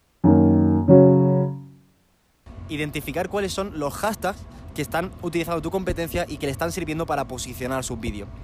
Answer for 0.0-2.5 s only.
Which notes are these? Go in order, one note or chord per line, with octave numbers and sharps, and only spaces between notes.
F#2 D#3 A#3
C#3 F#3 C#4 F#4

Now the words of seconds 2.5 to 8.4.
identificar cuáles son los hashtags que están utilizando tu competencia y que le están sirviendo para posicionar sus vídeos.